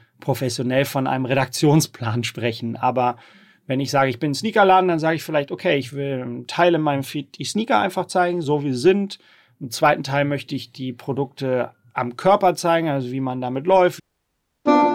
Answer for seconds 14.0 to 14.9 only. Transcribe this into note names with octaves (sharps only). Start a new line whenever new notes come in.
B3 C4 D4 F4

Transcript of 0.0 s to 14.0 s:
professionell von einem Redaktionsplan sprechen, aber wenn ich sage, ich bin Sneakerladen, dann sage ich vielleicht, okay, ich will einen Teil in meinem Feed die Sneaker einfach zeigen, so wie sie sind. Im zweiten Teil möchte ich die Produkte am Körper zeigen, also wie man damit läuft,